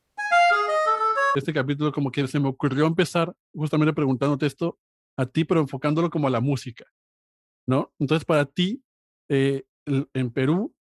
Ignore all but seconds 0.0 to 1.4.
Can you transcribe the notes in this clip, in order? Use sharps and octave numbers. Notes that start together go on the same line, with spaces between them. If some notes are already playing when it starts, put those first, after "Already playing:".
G#5
F5
G#4
D#5
A4
A4
C#5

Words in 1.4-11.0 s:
este capítulo, como que se me ocurrió empezar justamente preguntándote esto a ti, pero enfocándolo como a la música, ¿no? Entonces, para ti, eh, en Perú,